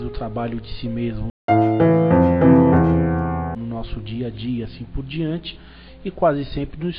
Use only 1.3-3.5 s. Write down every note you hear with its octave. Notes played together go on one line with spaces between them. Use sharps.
A2 F5
E3
F2
C3 E3
E2